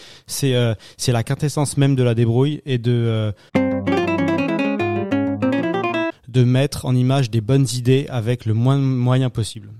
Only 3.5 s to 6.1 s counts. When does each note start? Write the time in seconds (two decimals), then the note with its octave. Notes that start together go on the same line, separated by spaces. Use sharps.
3.55 G2 C4
3.71 G2
3.87 F3 C#4
3.92 G4
3.97 F4
4.03 G2 E4
4.18 E3 C#4
4.28 E4
4.33 C4
4.38 C#4
4.48 G#3 E4
4.59 C#4
4.65 G#3
4.79 G#2 F4
4.96 G3
5.11 G#2 C#4
5.27 G#2
5.42 A#2 C4
5.52 C#4
5.58 F3
5.63 E4
5.73 A#2 G4
5.84 F4
5.89 A#2 E4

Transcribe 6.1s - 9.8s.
de mettre en image des bonnes idées avec le moins de moyens possible.